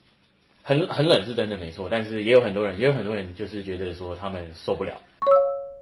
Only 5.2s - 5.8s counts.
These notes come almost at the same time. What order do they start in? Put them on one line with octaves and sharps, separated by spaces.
C#6 C#5 E6 F5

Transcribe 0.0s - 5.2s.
很很冷是真的没错，但是也有很多人，也有很多人就是觉得说他们受不了，